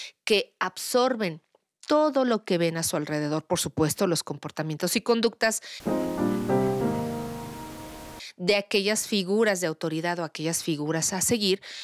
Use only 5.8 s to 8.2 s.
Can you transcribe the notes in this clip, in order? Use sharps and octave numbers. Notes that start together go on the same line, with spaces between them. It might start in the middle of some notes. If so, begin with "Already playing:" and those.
F3 G#3 C4 D#4
A#2 G3 D4
C3 G3 C4 G4
G#2 D#3 A#3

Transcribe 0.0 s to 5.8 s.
que absorben todo lo que ven a su alrededor, por supuesto, los comportamientos y conductas